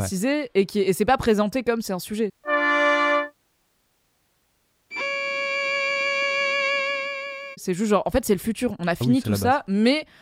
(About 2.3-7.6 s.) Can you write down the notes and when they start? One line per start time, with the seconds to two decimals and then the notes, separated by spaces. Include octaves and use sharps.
2.47 D4 F4 D5
4.92 C#5 D7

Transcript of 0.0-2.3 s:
racisée et qui est- et c'est pas présenté comme c'est un sujet.